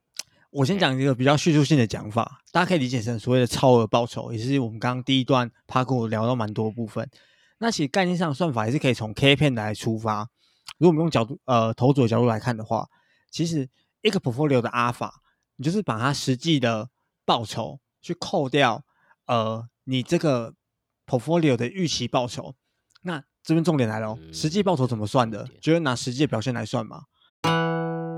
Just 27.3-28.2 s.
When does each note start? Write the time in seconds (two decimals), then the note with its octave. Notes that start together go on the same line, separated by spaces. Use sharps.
27.44 E3 F#5